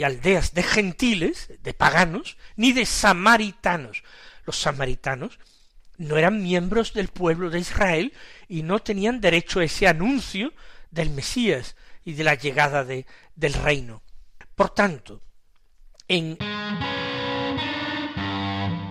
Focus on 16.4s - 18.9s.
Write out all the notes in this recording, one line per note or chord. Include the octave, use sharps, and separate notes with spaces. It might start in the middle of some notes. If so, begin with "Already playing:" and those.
G#3
C#4 B4
D4 D#4
G2